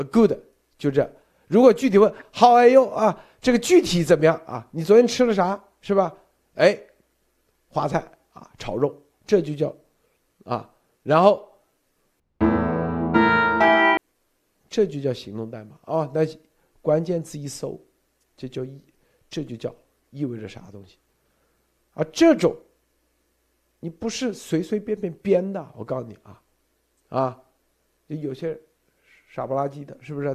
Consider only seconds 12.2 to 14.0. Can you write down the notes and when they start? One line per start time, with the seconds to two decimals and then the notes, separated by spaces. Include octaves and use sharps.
12.41 E2 A2 E3
13.14 A2 A#4
13.60 E4 G4 G#5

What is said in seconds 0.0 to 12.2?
Good，就这。如果具体问 How are you 啊，这个具体怎么样啊？你昨天吃了啥？是吧？哎，花菜啊，炒肉，这就叫啊，然后